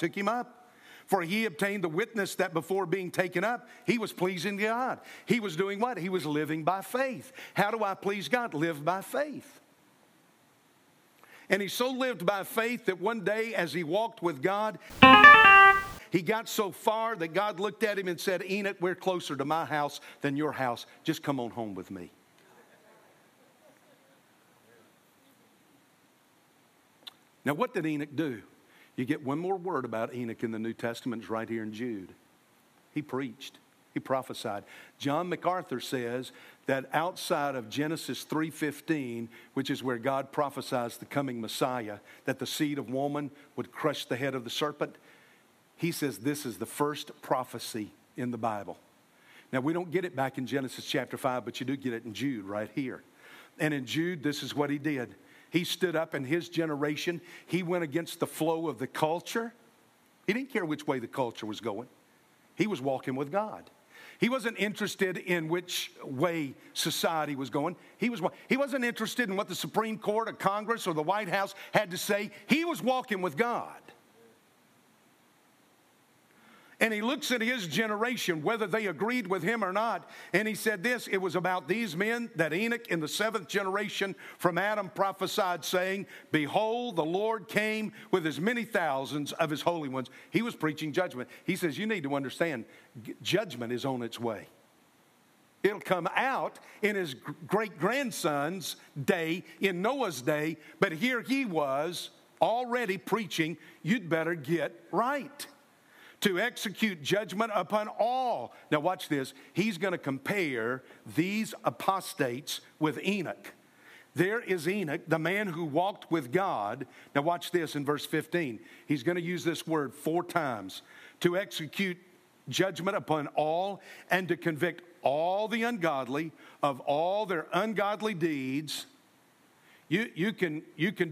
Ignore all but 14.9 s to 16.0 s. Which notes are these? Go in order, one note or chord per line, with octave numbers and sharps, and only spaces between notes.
C4
G#4
D5
A4
G4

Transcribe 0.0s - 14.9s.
took him up. For he obtained the witness that before being taken up, he was pleasing God. He was doing what? He was living by faith. How do I please God? Live by faith. And he so lived by faith that one day, as he walked with God,